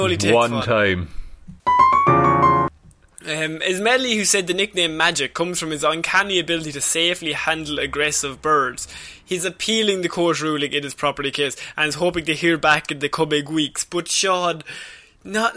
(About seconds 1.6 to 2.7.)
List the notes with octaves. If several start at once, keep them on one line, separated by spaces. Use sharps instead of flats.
B5
C6
C#6
E2 C#3 F3 D6
C#6
C6